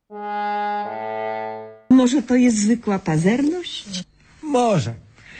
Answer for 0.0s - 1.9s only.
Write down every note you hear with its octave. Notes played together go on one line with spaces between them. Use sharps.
G#3
A2